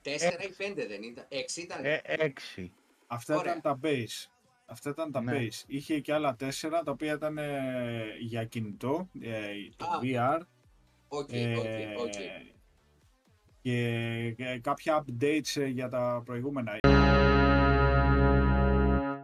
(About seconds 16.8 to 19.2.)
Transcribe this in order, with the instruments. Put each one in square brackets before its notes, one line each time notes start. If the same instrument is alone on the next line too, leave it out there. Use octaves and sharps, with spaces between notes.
[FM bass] C2 [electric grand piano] C#3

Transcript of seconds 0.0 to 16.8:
4 ή 5 δεν ήταν. 6 ήταν. ε, 6. Αυτά Ωραία. ήταν τα base. Αυτά ήταν τα Ναι. base. Είχε και άλλα τέσσερα τα οποία ήταν ε, για κινητό, ε, το Α, VR. Οκ, ε, οκ, οκ. Και ε, κάποια updates ε, για τα προηγούμενα.